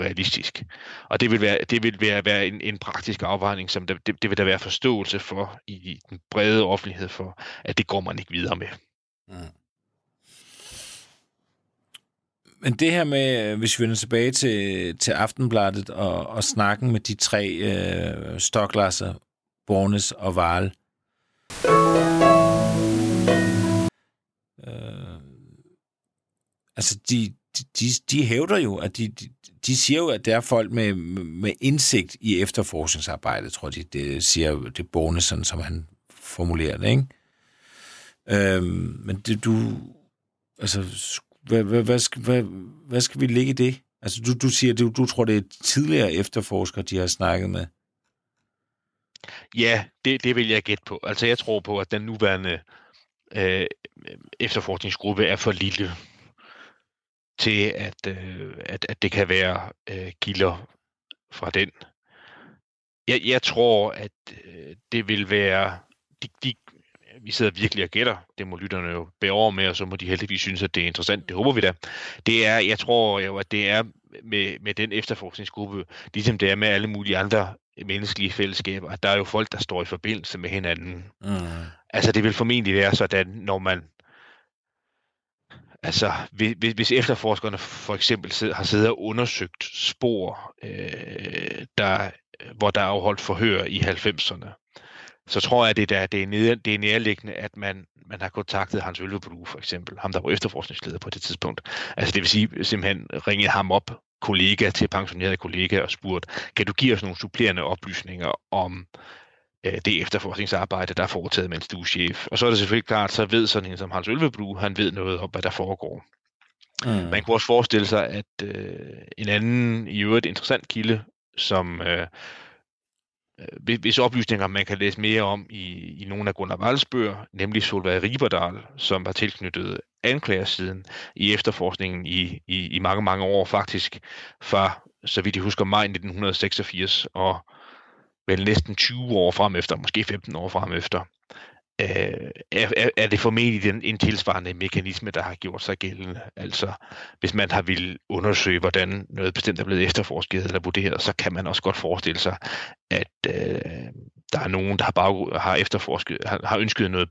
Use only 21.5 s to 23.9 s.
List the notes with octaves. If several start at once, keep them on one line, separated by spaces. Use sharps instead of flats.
B4
E3 A4 C#5
E3
B4 D#5
E3
B1 C#5 E5
A2
A2
E4
B3
F#3
E4 B4 D#5
G#2
E4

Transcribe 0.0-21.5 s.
realistisk. Og det vil være, det vil være, være en, en praktisk afvejning, som det, det, det vil der være forståelse for i den brede offentlighed for, at det går man ikke videre med. Mm. Men det her med, hvis vi vender tilbage til, til Aftenbladet og, og snakken med de tre øh, stoklasser, Bornes og Val,